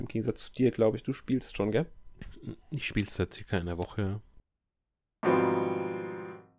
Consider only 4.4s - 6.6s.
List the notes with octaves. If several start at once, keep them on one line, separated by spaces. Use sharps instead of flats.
G#2 B2 D#3 F3 G3 C4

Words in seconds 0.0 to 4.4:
Im Gegensatz zu dir, glaube ich, du spielst schon, gell? Ich spiele seit circa einer Woche.